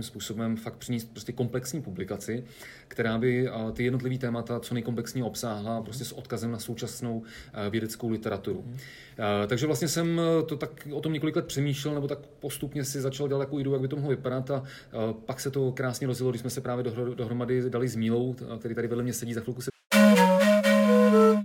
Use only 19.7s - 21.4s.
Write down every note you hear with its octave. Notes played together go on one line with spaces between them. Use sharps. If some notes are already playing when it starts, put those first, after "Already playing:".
G#3 C#5
B4
F#3
C#5
G#3
D#5
G#3 C#5
B4
A4